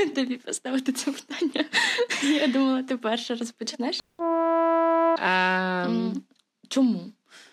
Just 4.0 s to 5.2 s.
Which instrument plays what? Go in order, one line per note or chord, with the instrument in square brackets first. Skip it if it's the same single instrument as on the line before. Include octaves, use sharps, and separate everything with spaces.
[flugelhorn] E4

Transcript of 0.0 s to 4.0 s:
тобі поставити це питання. Я думала, ти перше розпочнеш.